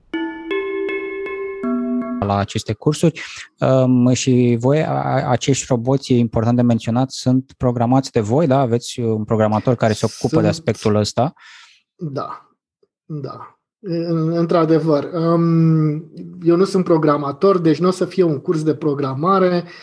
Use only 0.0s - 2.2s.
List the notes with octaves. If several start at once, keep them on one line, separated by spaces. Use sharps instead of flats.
E4
G4
G4
G4
B3
B3